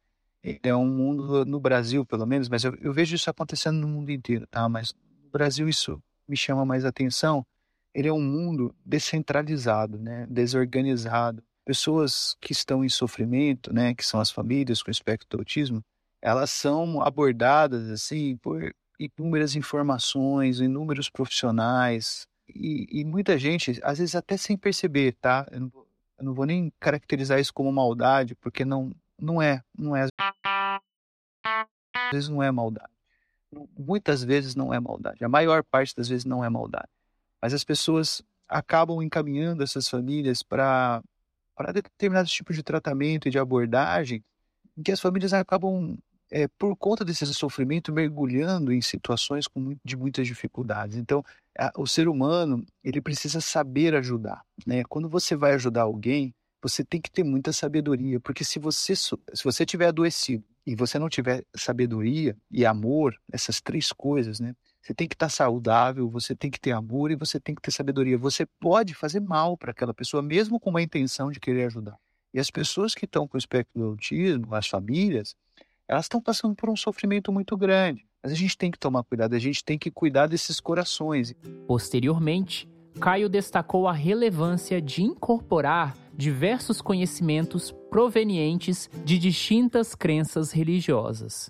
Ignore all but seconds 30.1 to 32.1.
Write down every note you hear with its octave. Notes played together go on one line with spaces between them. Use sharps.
G3
G3
A3
B3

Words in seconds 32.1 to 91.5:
vezes não é maldade. Muitas vezes não é maldade. A maior parte das vezes não é maldade. Mas as pessoas acabam encaminhando essas famílias para determinados tipos de tratamento e de abordagem, em que as famílias acabam, é, por conta desse sofrimento, mergulhando em situações com, de muitas dificuldades. Então, a, o ser humano ele precisa saber ajudar. Né? Quando você vai ajudar alguém, você tem que ter muita sabedoria, porque se você se você tiver adoecido e você não tiver sabedoria e amor, essas três coisas, né? Você tem que estar saudável, você tem que ter amor e você tem que ter sabedoria. Você pode fazer mal para aquela pessoa, mesmo com uma intenção de querer ajudar. E as pessoas que estão com o espectro do autismo, as famílias, elas estão passando por um sofrimento muito grande. Mas a gente tem que tomar cuidado, a gente tem que cuidar desses corações. Posteriormente, Caio destacou a relevância de incorporar diversos conhecimentos provenientes de distintas crenças religiosas.